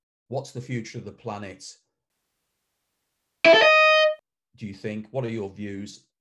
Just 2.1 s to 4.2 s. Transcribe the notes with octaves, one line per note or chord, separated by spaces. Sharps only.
E4
A4
D#5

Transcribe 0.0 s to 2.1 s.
what's the future of the planet?